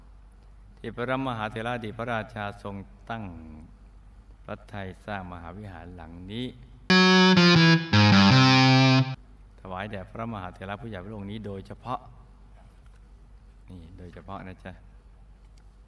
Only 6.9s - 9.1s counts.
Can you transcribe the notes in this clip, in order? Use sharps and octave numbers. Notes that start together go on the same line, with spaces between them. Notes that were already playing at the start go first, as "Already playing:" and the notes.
Already playing: F#3
F3
E3
G#2
G2
C3